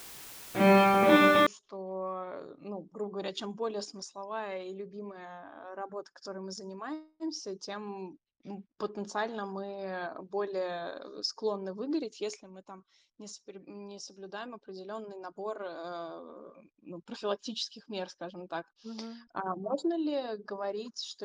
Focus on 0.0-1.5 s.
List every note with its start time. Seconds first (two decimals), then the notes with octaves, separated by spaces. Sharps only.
0.56 G3
1.06 D4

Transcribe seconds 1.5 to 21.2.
что, ну, грубо говоря, чем более смысловая и любимая работа, которой мы занимаемся, тем потенциально мы более склонны выгореть, если мы там не, не соблюдаем определенный набор э, ну, профилактических мер, скажем так. Мгм. А можно ли говорить, что